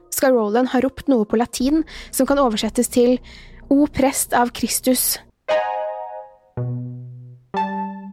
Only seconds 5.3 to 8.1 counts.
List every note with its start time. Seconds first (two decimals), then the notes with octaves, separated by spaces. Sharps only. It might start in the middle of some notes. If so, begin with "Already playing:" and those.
5.48 C5 D#5 F#5 G#5 A#5
6.57 B2
7.54 G3 A5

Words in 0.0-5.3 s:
skal Roland ha ropt noe på latin som kan oversettes til O prest av Kristus,